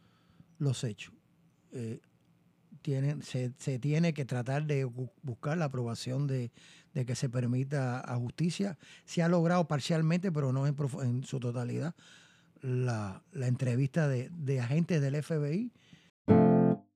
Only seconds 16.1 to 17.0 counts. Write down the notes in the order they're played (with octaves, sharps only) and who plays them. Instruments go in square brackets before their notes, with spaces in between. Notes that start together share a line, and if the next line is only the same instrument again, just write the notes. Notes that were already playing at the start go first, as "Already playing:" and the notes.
[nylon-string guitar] C3 F3 A3 D4